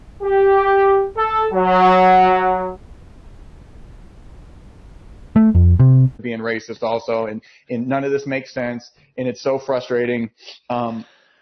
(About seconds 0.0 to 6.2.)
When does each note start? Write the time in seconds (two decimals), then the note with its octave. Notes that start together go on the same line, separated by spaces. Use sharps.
0.23 G4
1.15 A4
1.53 F#3
5.36 A3
5.55 F2
5.80 C3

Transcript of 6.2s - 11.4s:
being racist also, and and none of this makes sense, and it's so frustrating. Um,